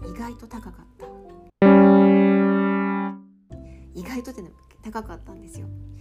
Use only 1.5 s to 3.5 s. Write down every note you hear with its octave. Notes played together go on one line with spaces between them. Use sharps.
G3 C#4